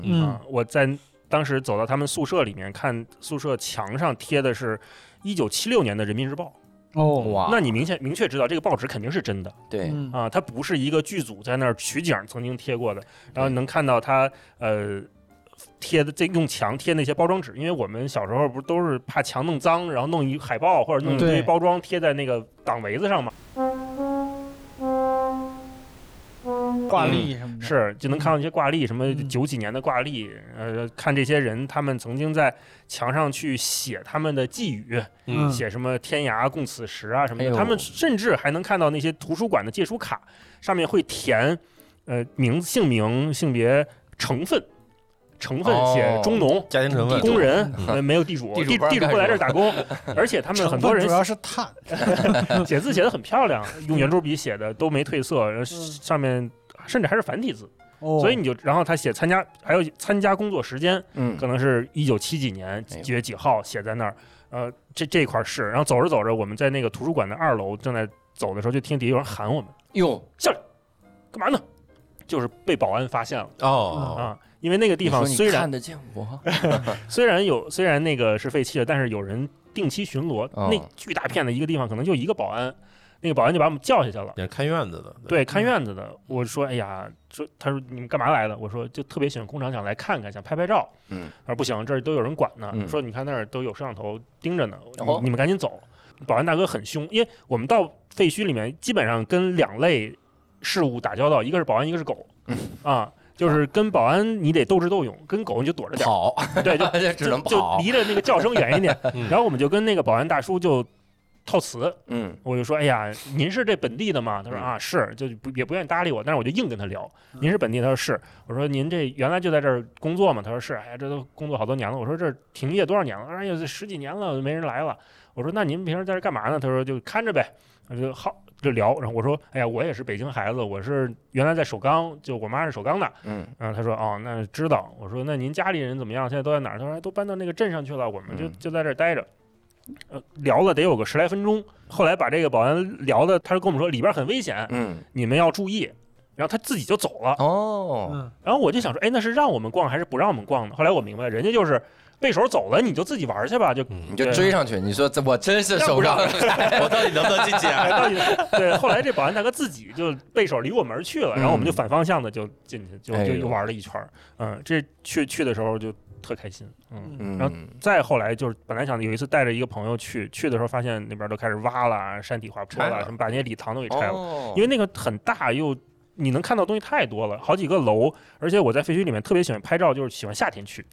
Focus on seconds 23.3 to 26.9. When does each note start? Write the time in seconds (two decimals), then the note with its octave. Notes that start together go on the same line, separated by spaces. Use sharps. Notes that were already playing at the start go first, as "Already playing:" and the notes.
23.57 C4
23.97 C#4
24.80 C4
26.46 B3